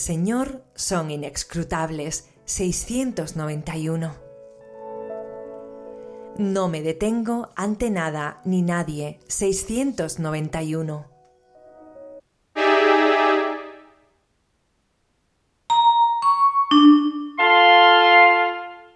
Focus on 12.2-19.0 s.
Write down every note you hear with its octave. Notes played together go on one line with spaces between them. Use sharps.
D#4 G4 G#4 D5 E5
A#5
C#6
D4
F4 A4 F5 C6